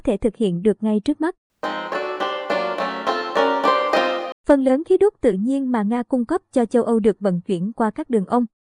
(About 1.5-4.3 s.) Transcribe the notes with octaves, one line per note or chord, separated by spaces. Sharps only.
F3 G#3 C4 D#4
D4 F#4 A4 C#5
D4 G4 C5
F#3 A#3 D4 F4
F#3 A3 C#4
C4 F4 A4
C#4 F#4 A#4 D5
D4 G4 C5
C4 F4 A4 C5 D#5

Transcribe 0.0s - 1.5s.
thể thực hiện được ngay trước mắt.